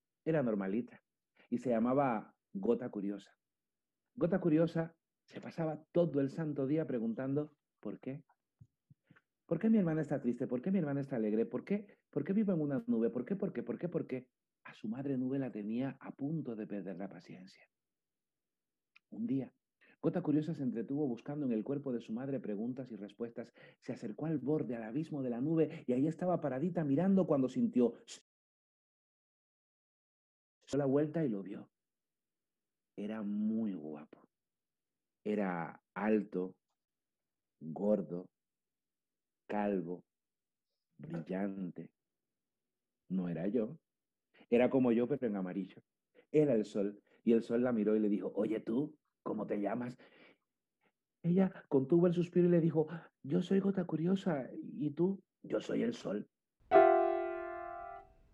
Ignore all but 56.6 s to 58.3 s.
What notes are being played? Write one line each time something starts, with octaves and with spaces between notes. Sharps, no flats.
F4 G4 E5 F#5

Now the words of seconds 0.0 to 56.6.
Era normalita y se llamaba Gota Curiosa. Gota Curiosa se pasaba todo el santo día preguntando ¿por qué? ¿Por qué mi hermana está triste? ¿Por qué mi hermana está alegre? ¿Por qué? ¿Por qué vivo en una nube? ¿Por qué? ¿Por qué? ¿Por qué? ¿Por qué? A su madre nube la tenía a punto de perder la paciencia. Un día Gota curiosa se entretuvo buscando en el cuerpo de su madre preguntas y respuestas. Se acercó al borde, al abismo de la nube, y ahí estaba paradita mirando cuando sintió. La vuelta y lo vio. Era muy guapo. Era alto, gordo, calvo, brillante. No era yo. Era como yo, pero en amarillo. Era el sol. Y el sol la miró y le dijo, oye tú, ¿cómo te llamas? Ella contuvo el suspiro y le dijo, yo soy gota curiosa, ¿y tú? Yo soy el sol.